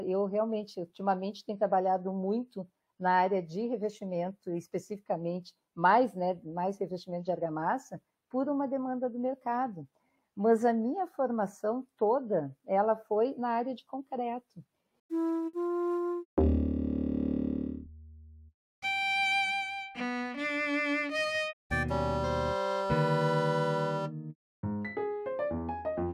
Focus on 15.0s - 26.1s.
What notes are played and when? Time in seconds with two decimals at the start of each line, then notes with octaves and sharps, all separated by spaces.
15.11 E4
15.54 F4
16.38 D1 D#2
18.83 G5
19.96 B3
20.36 D4
21.11 D#5
21.71 D#2 B2 D5 G5
21.90 G3 C#4
22.23 C5
22.90 D3 D#3 A#3 B4
24.63 G#2
24.85 B6
24.97 G#4
25.26 C5
25.39 D5
25.50 E2
25.69 G#5
25.85 D#5
25.97 F2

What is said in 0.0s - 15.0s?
Eu realmente, ultimamente, tenho trabalhado muito na área de revestimento, especificamente mais, né, mais revestimento de argamassa, por uma demanda do mercado. Mas a minha formação toda, ela foi na área de concreto.